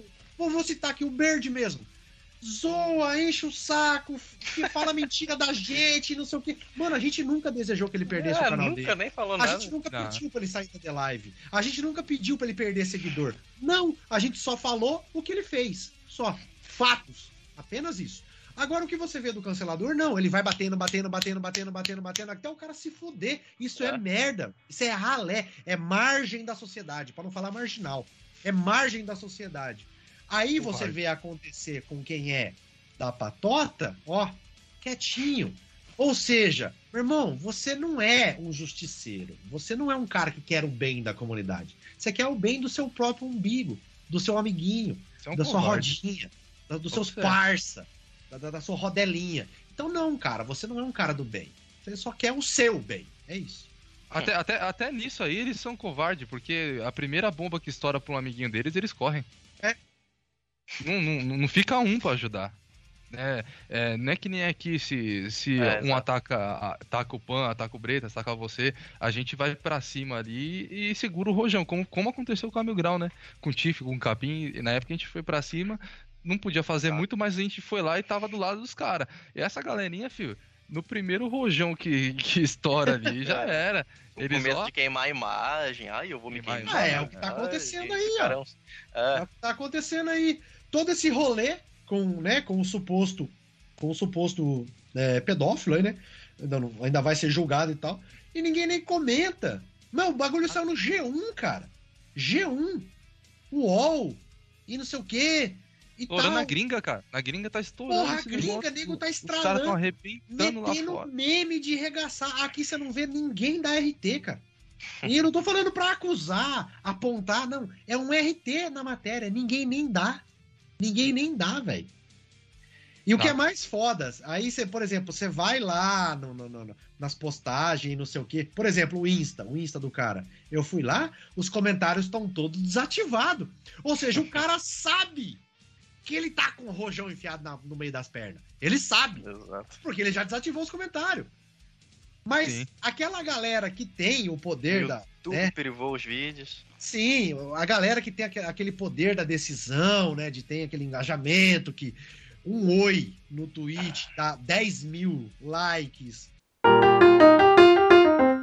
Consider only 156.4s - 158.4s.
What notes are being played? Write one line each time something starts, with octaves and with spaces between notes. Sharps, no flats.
A#2 G3 A#4
G4
F4
D#4
G4
F4
G4
F4
D#4
C4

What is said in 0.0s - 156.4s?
vou citar aqui o Bird mesmo zoa, enche o saco, fala mentira da gente, não sei o que. Mano, a gente nunca desejou que ele perdesse é, o canal nunca dele. nem falou a nada. A gente nunca não. pediu pra ele sair da live. A gente nunca pediu pra ele perder seguidor. Não, a gente só falou o que ele fez. Só. Fatos. Apenas isso. Agora o que você vê do cancelador, não, ele vai batendo, batendo, batendo, batendo, batendo, batendo, até o cara se fuder. Isso é, é merda. Isso é ralé. É margem da sociedade, para não falar marginal. É margem da sociedade. Aí você vê acontecer com quem é da patota, ó, quietinho. Ou seja, meu irmão, você não é um justiceiro. Você não é um cara que quer o bem da comunidade. Você quer o bem do seu próprio umbigo, do seu amiguinho, é um da sua rodinha, da, dos seus parça, da, da, da sua rodelinha. Então, não, cara, você não é um cara do bem. Você só quer o seu bem. É isso. Até, até, até nisso aí eles são covardes, porque a primeira bomba que estoura pra um amiguinho deles, eles correm. Não, não, não fica um para ajudar. É, é, não é que nem aqui se, se é, um ataca, ataca o Pan, ataca o Breta, ataca você, a gente vai para cima ali e segura o rojão, como, como aconteceu com o Mil Grau, né? Com o Tiff, com o Capim, na época a gente foi para cima, não podia fazer muito, mas a gente foi lá e tava do lado dos caras. E essa galerinha, filho, no primeiro rojão que, que estoura ali, já era. o Eles começo ó... de queimar a imagem, ai, eu vou me queimar. Ah, é o que tá acontecendo ai, aí, ó. É. É o que tá acontecendo aí. Todo esse rolê com, né, com o suposto com o suposto é, pedófilo aí, né? Ainda, não, ainda vai ser julgado e tal. E ninguém nem comenta. Não, o bagulho saiu no G1, cara. G1. UOL. E não sei o quê. Estourando na gringa, cara. Na gringa tá estourando. Porra, a gringa, nego tá estralando. Os caras tão arrebentando lá fora. meme de regaçar. Aqui você não vê ninguém da RT, cara. E eu não tô falando pra acusar, apontar, não. É um RT na matéria. Ninguém nem dá. Ninguém nem dá, velho. E o que é mais foda, aí você, por exemplo, você vai lá no, no, no, nas postagens, não sei o quê. Por exemplo, o Insta, o Insta do cara. Eu fui lá, os comentários estão todos desativados. Ou seja, o cara sabe que ele tá com o rojão enfiado na, no meio das pernas. Ele sabe. Exato. Porque ele já desativou os comentários. Mas Sim. aquela galera que tem o poder o da. YouTube né? privou os vídeos. Sim, a galera que tem aquele poder da decisão, né? De ter aquele engajamento, que um oi no tweet dá 10 mil likes.